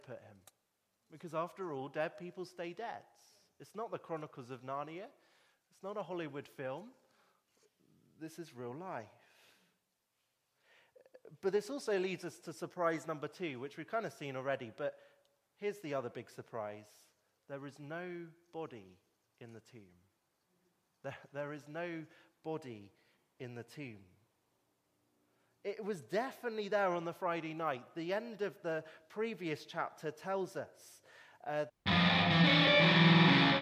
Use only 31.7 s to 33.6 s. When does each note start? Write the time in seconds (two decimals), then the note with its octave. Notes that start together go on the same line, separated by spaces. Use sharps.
31.87 G2 F3
32.31 E3
32.44 D4 C#5
32.68 D5
32.80 E3 F#3
33.27 C#2 C#3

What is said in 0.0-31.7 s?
put him. Because after all, dead people stay dead. It's not the Chronicles of Narnia. It's not a Hollywood film. This is real life. But this also leads us to surprise number two, which we've kind of seen already. But here's the other big surprise there is no body in the tomb. There, there is no body in the tomb. It was definitely there on the Friday night. The end of the previous chapter tells us uh,